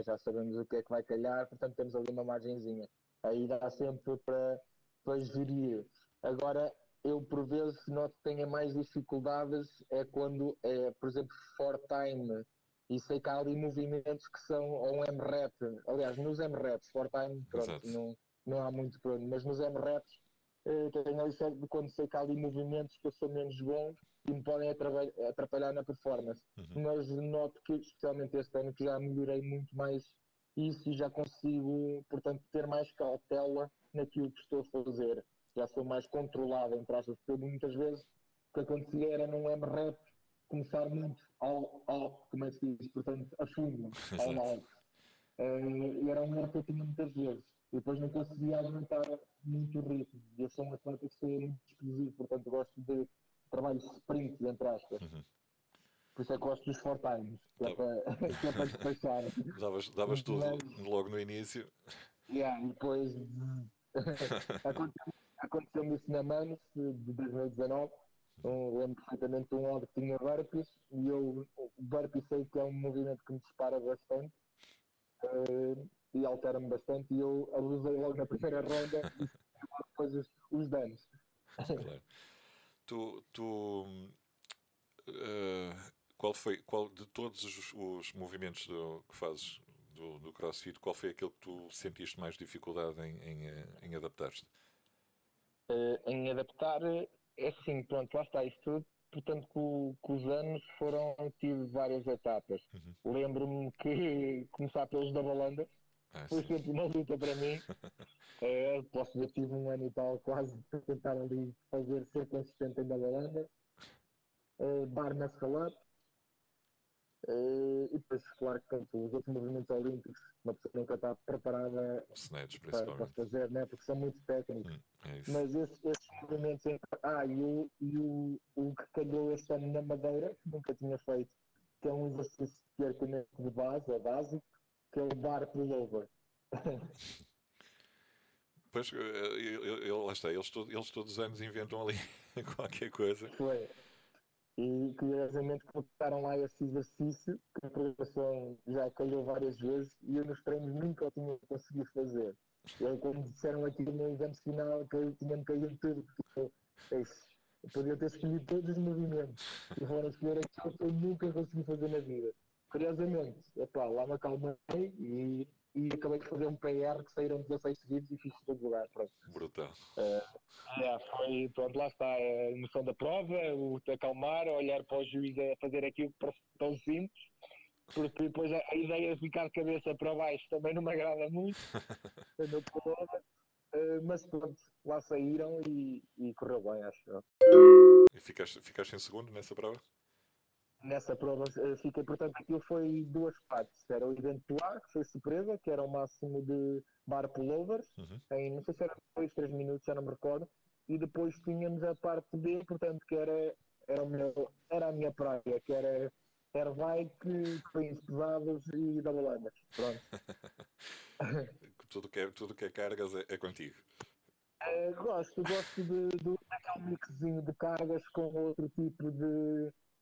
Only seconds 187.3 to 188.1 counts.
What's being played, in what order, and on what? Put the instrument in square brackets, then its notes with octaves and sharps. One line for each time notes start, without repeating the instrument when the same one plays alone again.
[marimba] C5
E4
F#4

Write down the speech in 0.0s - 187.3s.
já sabemos o que é que vai calhar, portanto temos ali uma margenzinha. Aí dá sempre para, para gerir. Agora, eu por vezes noto que tenho mais dificuldades é quando é, por exemplo, for time e sei que há ali movimentos que são ou um M-rep, aliás, nos M-reps, for time, pronto, não, não há muito pronto, mas nos M-reps eh, tenho ali quando sei que há ali movimentos que eu sou menos bom e me podem atrapalhar na performance. Uhum. Mas noto que, especialmente este ano, que já melhorei muito mais isso e já consigo, portanto, ter mais cautela naquilo que estou a fazer já sou mais controlado, entre aspas, porque muitas vezes o que acontecia era num M-Rap começar muito ao, ao, como é que se diz, portanto, a fundo, ao alto. Uh, e era um erro que eu tinha muitas vezes. E depois não conseguia aguentar muito o ritmo. E eu sou um atleta que sou muito explosivo, portanto gosto de trabalho sprint, entre aspas. Uhum. Por isso é que gosto dos four times, que é para, que é para despachar. Davas, davas tudo logo no início. Yeah, e depois aconteceu aconteceu-me isso na Manos de 2019. Um, lembro perfeitamente um lado que tinha burpees e eu, o burpee sei que é um movimento que me dispara bastante uh, e altera-me bastante. E eu abusei logo na primeira ronda e depois os, os danos. Claro. Tu, tu uh, qual foi, qual de todos os, os movimentos do, que fazes do, do CrossFit, qual foi aquele que tu sentiste mais dificuldade em, em, em adaptar-te? Uh, em adaptar, é assim, pronto, lá está, isto tudo, portanto, com, com os anos foram, tive várias etapas. Uhum. Lembro-me que começar pelos da Balanda ah, foi sempre uma luta para mim. uh, posso dizer que tive um ano e tal quase para tentar ali fazer ser consistente em da Balanda. Uh, bar na Uh, e depois, claro que pronto, os outros movimentos olímpicos, uma pessoa nunca está preparada para, para, fazer, né? porque são muito técnicos. Hum, é Mas esses, esses movimentos. Ah, e, o, e o, o que calhou este ano na Madeira, que nunca tinha feito, que é um exercício teoricamente de base, é básico, que é o bar pullover. Pois, eu, eu, eu, lá está, eles, eles todos os anos inventam ali qualquer coisa. Foi. E curiosamente colocaram lá esse exercício que a programação já calhou várias vezes e eu nos treinos nunca o tinha conseguido fazer. Eu, como disseram aqui no evento final, que eu tinha-me caído tudo, porque eu, eu podia ter escolhido todos os movimentos e foram escolher aquilo que eu nunca consegui fazer na vida. Curiosamente, epá, lá me acalmei e e acabei de fazer um PR que saíram 16 seguidos e fiz segundo lugar. Pronto. Brutal. Uh, é, foi, pronto, lá está a emoção da prova, o te acalmar, olhar para o juiz a fazer aquilo que parece tão simples, porque depois a, a, ideia de ficar de cabeça para baixo também não me agrada muito. uh, mas pronto, lá saíram e, e correu bem, acho.